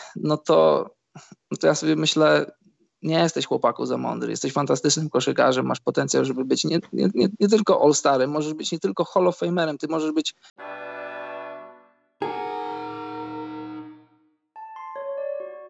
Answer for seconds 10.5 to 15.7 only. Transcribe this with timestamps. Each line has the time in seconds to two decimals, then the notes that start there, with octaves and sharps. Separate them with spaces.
10.59 B2 G3 D4 B4 E5
12.22 D#4 G#4 A#4 F#5
14.56 A5
14.76 C6
14.96 C#5
15.17 D5
15.40 F#4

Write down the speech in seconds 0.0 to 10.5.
no to, no to ja sobie myślę, nie jesteś chłopaku za mądry, jesteś fantastycznym koszykarzem, masz potencjał, żeby być nie, nie, nie, nie tylko All-Starem, możesz być nie tylko Hall of Famerem, ty możesz być